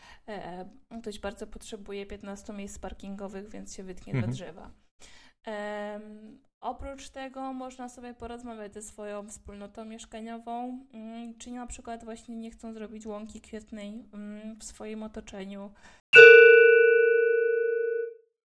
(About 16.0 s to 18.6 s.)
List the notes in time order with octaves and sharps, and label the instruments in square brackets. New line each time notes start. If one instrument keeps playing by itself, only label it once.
[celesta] A4 A#4 F#6 D7 E7 F7